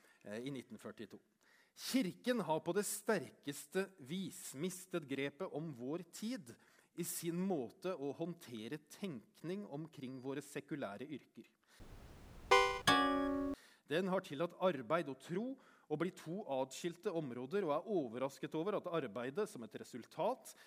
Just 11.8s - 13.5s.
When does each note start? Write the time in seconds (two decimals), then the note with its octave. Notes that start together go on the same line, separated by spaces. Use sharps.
12.51 G4 B4 C6
12.87 C#4 F#4 D5 G#6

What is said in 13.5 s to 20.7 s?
Den har tillatt arbeid og tro å bli to atskilte områder og er overrasket over at arbeidet som et resultat